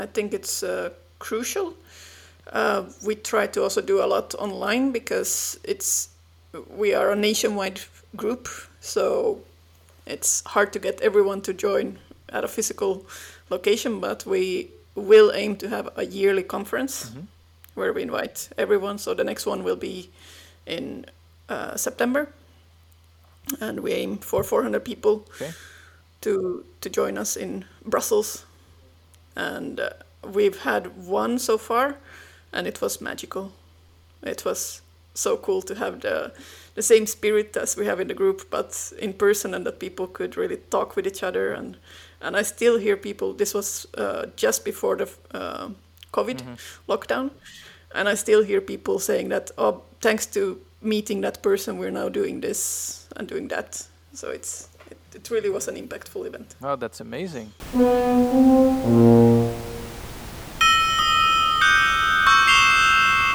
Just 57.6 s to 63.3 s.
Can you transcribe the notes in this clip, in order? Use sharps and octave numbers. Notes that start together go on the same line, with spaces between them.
B3
C4
A#2
E6 A#6 D#7 G7
D#6 G7
D6 F#6 G6 C#7
C#6 E6 F#6 G6
C7 E7 F7 G7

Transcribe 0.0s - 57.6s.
think it's uh, crucial. Uh, we try to also do a lot online because it's we are a nationwide group, so it's hard to get everyone to join at a physical location, but we will aim to have a yearly conference mm-hmm. where we invite everyone. So the next one will be in uh, September, and we aim for 400 people okay. to to join us in Brussels. And uh, we've had one so far, and it was magical. It was so cool to have the the same spirit as we have in the group, but in person, and that people could really talk with each other. And and I still hear people. This was uh, just before the uh, COVID mm-hmm. lockdown, and I still hear people saying that, oh, thanks to meeting that person, we're now doing this and doing that. So it's it, it really was an impactful event. Oh, that's amazing.